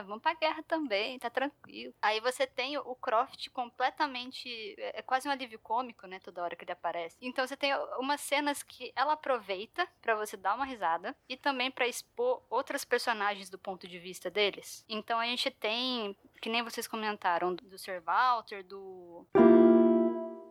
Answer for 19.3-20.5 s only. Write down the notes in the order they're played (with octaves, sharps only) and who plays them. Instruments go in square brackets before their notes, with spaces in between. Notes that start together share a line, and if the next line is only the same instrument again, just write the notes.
[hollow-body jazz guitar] A#3 E4 F4 G4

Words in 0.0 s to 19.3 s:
Vamos pra guerra também, tá tranquilo. Aí você tem o Croft completamente. É, é quase um alívio cômico, né? Toda hora que ele aparece. Então você tem umas cenas que ela aproveita para você dar uma risada e também para expor outras personagens do ponto de vista deles. Então a gente tem, que nem vocês comentaram, do Sir Walter, do.